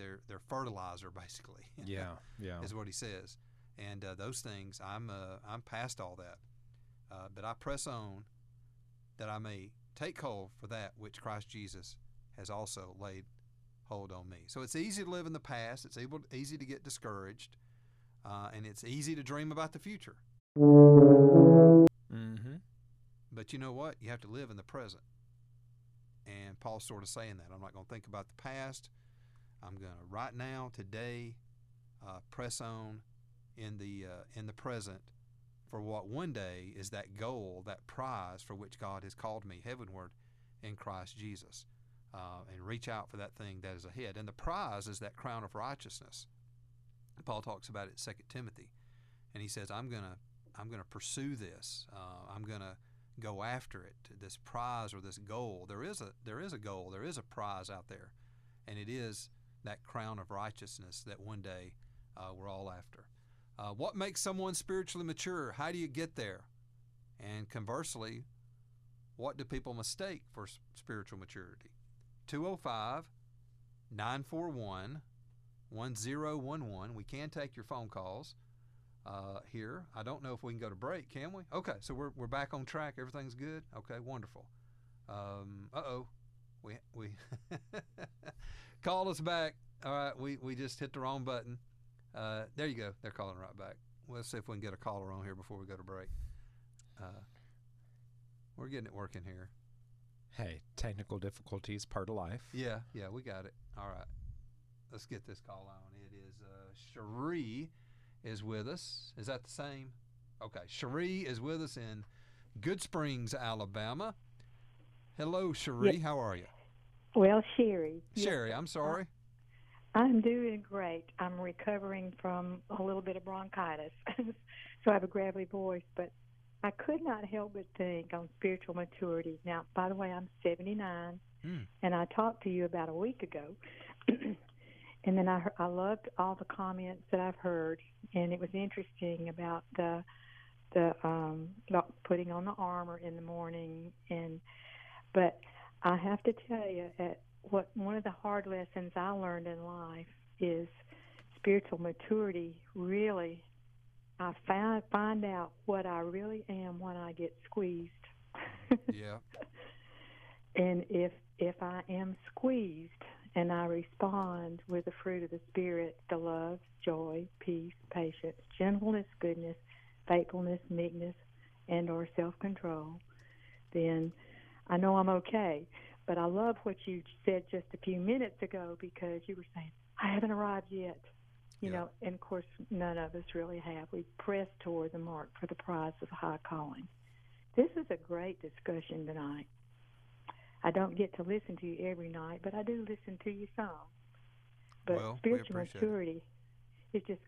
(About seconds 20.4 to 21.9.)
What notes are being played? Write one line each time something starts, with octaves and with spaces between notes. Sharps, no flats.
D3
C#3
E3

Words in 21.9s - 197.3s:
Mm-hmm. But you know what? You have to live in the present. And Paul's sort of saying that. I'm not going to think about the past. I'm going to right now, today, uh, press on in the uh, in the present for what one day is that goal, that prize for which God has called me heavenward in Christ Jesus, uh, and reach out for that thing that is ahead. And the prize is that crown of righteousness. Paul talks about it in 2 Timothy, and he says, "I'm going to I'm to pursue this. Uh, I'm going to go after it. This prize or this goal. There is a there is a goal. There is a prize out there, and it is that crown of righteousness that one day uh, we're all after. Uh, what makes someone spiritually mature? How do you get there? And conversely, what do people mistake for spiritual maturity? 205 941 1011. We can take your phone calls uh, here. I don't know if we can go to break, can we? Okay, so we're, we're back on track. Everything's good? Okay, wonderful. Um, uh oh. We, we call us back. All right, we, we just hit the wrong button. Uh, there you go. They're calling right back. Let's see if we can get a caller on here before we go to break. Uh, we're getting it working here. Hey, technical difficulties, part of life. Yeah, yeah, we got it. All right. Let's get this call on. It is uh, Cherie is with us. Is that the same? Okay. Cherie is with us in Good Springs, Alabama. Hello, Cherie. Yeah. How are you? Well, Sherry. yes, Sherry, I'm sorry. I'm doing great. I'm recovering from a little bit of bronchitis, so I have a gravelly voice. But I could not help but think on spiritual maturity. Now, by the way, I'm 79, Hmm. and I talked to you about a week ago. and then I I loved all the comments that I've heard, and it was interesting about the the um about putting on the armor in the morning and but I have to tell you at what one of the hard lessons I learned in life is spiritual maturity really I find find out what I really am when I get squeezed. yeah. And if if I am squeezed and I respond with the fruit of the spirit, the love, joy, peace, patience, gentleness, goodness, faithfulness, meekness, and or self-control, then I know I'm okay. But I love what you said just a few minutes ago because you were saying I haven't arrived yet. You know, and of course none of us really have. We press toward the mark for the prize of high calling. This is a great discussion tonight. I don't get to listen to you every night, but I do listen to you some. But Well, spiritual maturity is just